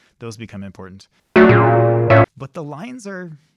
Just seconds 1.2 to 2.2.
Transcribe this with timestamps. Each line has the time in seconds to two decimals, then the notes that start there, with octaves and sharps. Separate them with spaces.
1.36 F#3 A3 D4
1.49 A#2 C#3
2.10 A2 C#4 F4 E5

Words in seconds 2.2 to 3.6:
But the lines are